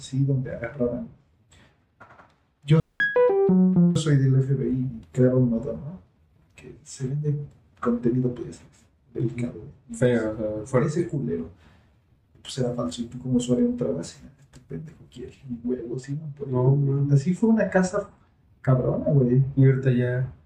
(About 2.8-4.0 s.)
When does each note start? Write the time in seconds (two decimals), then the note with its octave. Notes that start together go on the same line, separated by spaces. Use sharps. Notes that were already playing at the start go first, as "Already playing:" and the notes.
3.00 G#6
3.16 B4
3.29 G4
3.49 F#3
3.76 F3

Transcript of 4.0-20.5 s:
soy del FBI y creaba un nodo, ¿no? Que se vende contenido, pues, delicado. Feo, sea, Ese fuerte. culero. Pues era falso. Y tú como usuario entrabas y este pendejo quiere un huevo, sí, no, No. Así fue una casa cabrona, güey. Y ahorita ya.